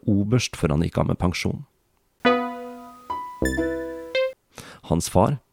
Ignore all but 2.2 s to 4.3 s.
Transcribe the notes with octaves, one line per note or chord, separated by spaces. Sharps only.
B3 B4 F5 B5 D#6
B5
C2 A6
E4 B4
C5